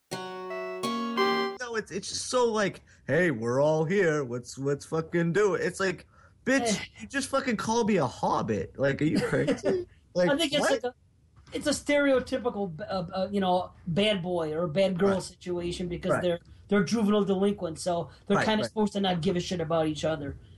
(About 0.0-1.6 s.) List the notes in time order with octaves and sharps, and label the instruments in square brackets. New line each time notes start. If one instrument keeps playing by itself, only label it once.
[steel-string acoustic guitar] F#3 F#4
[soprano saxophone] E5
[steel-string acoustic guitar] A#3 C#4 [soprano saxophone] C#6
[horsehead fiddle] G4 [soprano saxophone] C6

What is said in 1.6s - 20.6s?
Though it's it's just so like, hey, we're all here. Let's let's fucking do it. It's like, bitch, you just fucking call me a hobbit. Like, are you crazy? like, I think it's what? like a, it's a stereotypical, uh, uh, you know, bad boy or bad girl Right. situation because Right. they're they're juvenile delinquents, so they're Right, kind of right. supposed to not give a shit about each other.